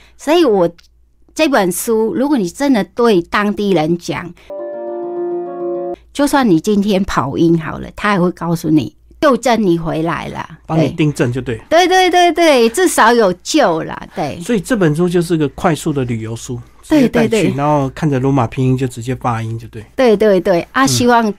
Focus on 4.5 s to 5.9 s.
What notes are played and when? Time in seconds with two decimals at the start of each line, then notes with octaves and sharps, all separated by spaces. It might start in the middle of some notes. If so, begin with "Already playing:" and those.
Already playing: G3 D4
4.59 F4
4.73 A#3
4.87 D4
5.03 F3
5.16 F3
5.31 F3
5.46 C#4
5.60 F3
5.75 F3